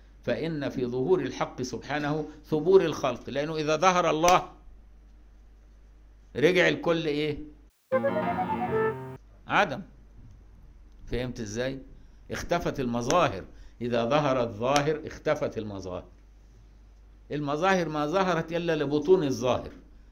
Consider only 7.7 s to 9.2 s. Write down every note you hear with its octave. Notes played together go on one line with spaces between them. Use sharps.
A#2 C5
C#5
F#2
D#5
F2 F5
F#2 F#5
A5
A#2
F#5
C3 A4
C3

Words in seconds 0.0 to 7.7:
فإن في ظهور الحق سبحانه ثبور الخلق لأنه إذا ظهر الله رجع الكل إيه؟